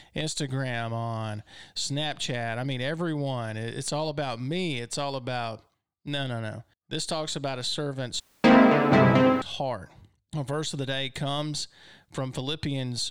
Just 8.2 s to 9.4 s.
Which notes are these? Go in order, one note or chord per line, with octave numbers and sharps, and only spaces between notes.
D#3 G#3 A#3 C4 E4
D3
B1 G2 C3 G#3 E4
C4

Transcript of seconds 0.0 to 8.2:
Instagram, on Snapchat. I mean, everyone. It's all about me. It's all about, no, no, no. This talks about a servant's